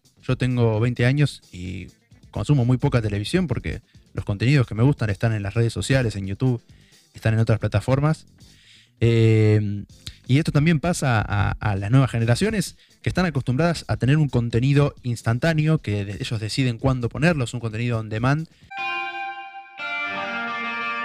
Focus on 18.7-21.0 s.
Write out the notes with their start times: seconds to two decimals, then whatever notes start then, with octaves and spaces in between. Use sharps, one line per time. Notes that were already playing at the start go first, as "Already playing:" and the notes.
Already playing: G5
18.78 F4
19.79 D4 F5
20.03 G3 D5
20.14 A#3 G5
20.25 F5
20.47 A#3 D5
20.64 A#3
20.81 A#3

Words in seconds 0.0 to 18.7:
Yo tengo 20 años y consumo muy poca televisión porque los contenidos que me gustan están en las redes sociales, en YouTube, están en otras plataformas. Eh, y esto también pasa a, las nuevas generaciones que están acostumbradas a tener un contenido instantáneo, que ellos deciden cuándo ponerlo, es un contenido on demand,